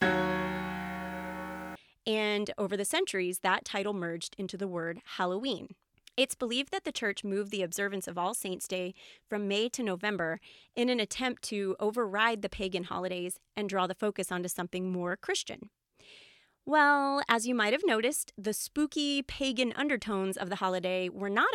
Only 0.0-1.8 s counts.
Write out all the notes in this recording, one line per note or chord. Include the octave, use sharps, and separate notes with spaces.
D#2 F#3 F#4 C#5 G#6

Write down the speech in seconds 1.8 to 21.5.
And over the centuries, that title merged into the word Halloween. It's believed that the church moved the observance of All Saints' Day from May to November in an attempt to override the pagan holidays and draw the focus onto something more Christian. Well, as you might have noticed, the spooky pagan undertones of the holiday were not